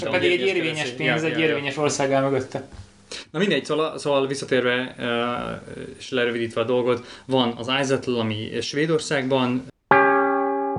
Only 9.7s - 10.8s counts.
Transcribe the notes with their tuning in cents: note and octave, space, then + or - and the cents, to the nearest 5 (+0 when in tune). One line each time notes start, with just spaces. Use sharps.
C#4 +0 G4 +25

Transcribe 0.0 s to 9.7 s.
Pedig egy érvényes pénz, egy érvényes ország áll mögötte. Na mindegy, szóval, szóval visszatérve és lerövidítve a dolgot, van az iZettle, ami Svédországban